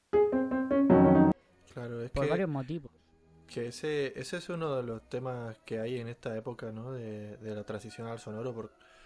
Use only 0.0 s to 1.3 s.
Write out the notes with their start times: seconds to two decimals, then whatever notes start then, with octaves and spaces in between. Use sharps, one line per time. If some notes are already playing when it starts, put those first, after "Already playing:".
0.13 G#4
0.32 C4
0.51 C4
0.71 C#4
0.90 F2 D#3 F#3 C#4
1.04 C#4
1.15 D#4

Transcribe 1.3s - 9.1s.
Claro, es Por que, varios motivos. que ese, ese es uno de los temas que hay en esta época, ¿no? De, de la transición al sonoro, por